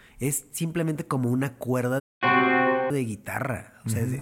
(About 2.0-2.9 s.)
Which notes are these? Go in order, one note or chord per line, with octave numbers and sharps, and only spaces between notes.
C3 C4 F#4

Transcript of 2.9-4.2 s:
de guitarra. O sea,